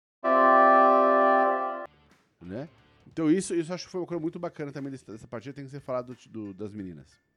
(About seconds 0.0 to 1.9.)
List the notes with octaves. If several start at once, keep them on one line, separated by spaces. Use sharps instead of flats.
C4 F4 G4 D5 E5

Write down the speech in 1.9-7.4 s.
Né? Então isso, isso acho que foi uma coisa muito bacana também dessa, dessa partida, tem que ser falado do, do, das meninas.